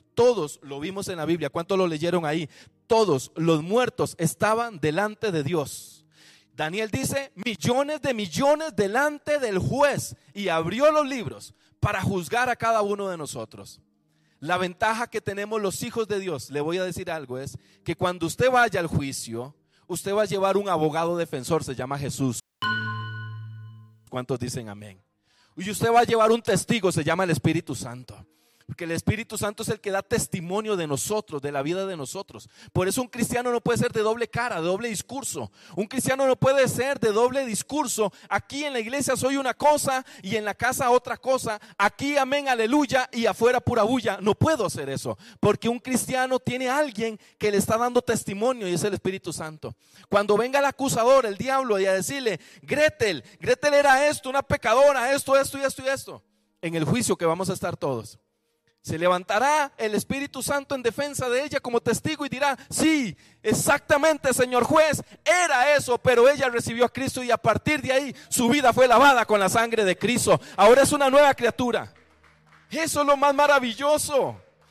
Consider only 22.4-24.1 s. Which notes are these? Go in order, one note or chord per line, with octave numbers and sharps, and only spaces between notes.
A2 C6 F#6